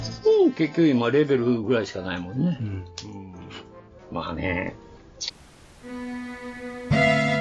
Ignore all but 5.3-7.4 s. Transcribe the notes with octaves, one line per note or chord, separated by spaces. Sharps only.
B3
D3 A3 B3 C4 E5 F5